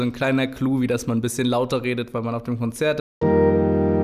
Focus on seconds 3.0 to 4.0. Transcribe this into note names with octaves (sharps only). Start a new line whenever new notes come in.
F2 D#3 G3 A#3 A#4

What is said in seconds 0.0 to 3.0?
ein kleiner Clou, wie dass man ein bisschen lauter redet, weil man auf dem Konzert